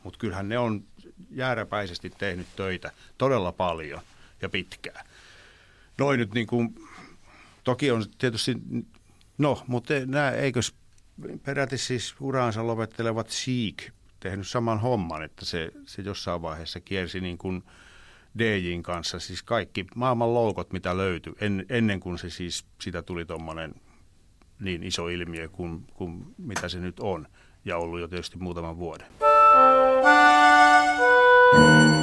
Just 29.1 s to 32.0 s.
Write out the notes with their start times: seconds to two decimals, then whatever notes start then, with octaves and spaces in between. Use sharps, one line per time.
29.22 A4 D5
29.56 C4
30.05 D4 F#5
31.00 B4
31.54 D#2 F#6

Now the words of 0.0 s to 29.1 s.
Mutta kyllähän ne on jääräpäisesti tehnyt töitä todella paljon ja pitkään. Noin nyt niin kuin, toki on tietysti, no, mutta nämä, eikös peräti siis uraansa lopettelevat Seek tehnyt saman homman, että se, se jossain vaiheessa kiersi niin kuin DJin kanssa, siis kaikki maailman loukot, mitä löytyi, en, ennen kuin se siis, sitä tuli tuommoinen niin iso ilmiö kuin, kuin mitä se nyt on, ja ollut jo tietysti muutaman vuoden.